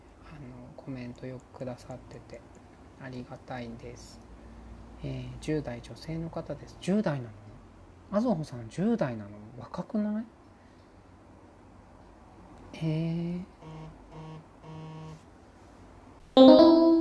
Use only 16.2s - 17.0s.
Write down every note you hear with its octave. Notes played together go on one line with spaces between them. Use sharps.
C4
D#4
E4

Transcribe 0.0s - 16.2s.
あのコメントよくくださっててありがたいです。えー、10代女性の方です。10代なの？あぞほさん10代なの？若くない？えー、